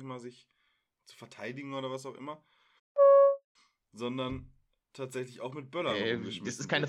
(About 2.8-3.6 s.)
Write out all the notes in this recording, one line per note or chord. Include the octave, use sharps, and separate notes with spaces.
C#5